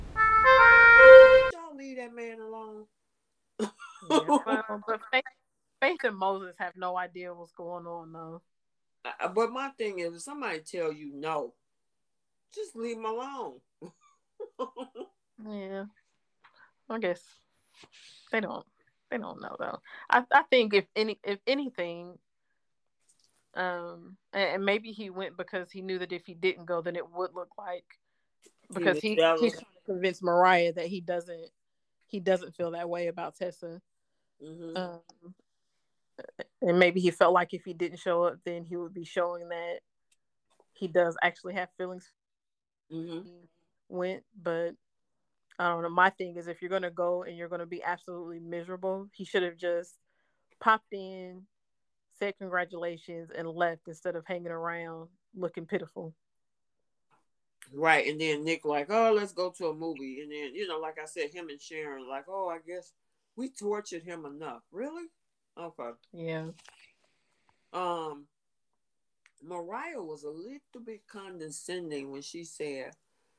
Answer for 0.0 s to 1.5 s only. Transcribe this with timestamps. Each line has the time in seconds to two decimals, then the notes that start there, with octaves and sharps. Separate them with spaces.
0.17 A4
0.31 A4
0.45 C5
0.59 A#4
1.00 C5